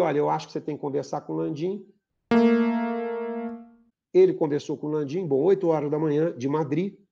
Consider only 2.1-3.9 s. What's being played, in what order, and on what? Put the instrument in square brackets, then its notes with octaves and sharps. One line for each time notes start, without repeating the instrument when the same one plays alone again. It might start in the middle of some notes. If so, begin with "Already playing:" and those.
[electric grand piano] A3 A#3